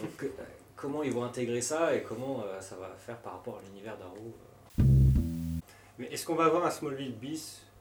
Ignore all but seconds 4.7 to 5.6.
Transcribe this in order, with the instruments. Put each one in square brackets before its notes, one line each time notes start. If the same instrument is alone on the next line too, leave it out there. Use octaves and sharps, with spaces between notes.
[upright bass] C2 G#2
E2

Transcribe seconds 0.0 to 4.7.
euh, comment ils vont intégrer ça et comment euh, ça va faire par rapport à l'univers d'Arrow